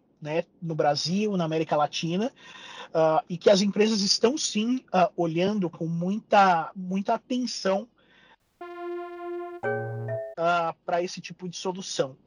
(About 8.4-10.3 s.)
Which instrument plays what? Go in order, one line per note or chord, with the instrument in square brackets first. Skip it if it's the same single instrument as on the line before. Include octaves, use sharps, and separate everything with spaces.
[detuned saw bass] F4
[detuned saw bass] A#2 [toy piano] G#4 C#5 G5
[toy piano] E5